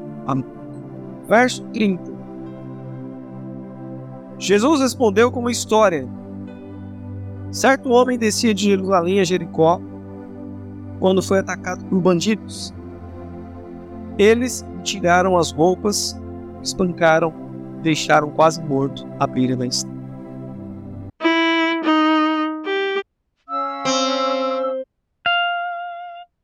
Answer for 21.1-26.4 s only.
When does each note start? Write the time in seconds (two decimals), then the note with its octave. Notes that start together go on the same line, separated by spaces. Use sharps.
21.21 E4
21.84 D#4
22.66 G4
23.48 C#4 F5 E6
23.85 C4
25.26 F5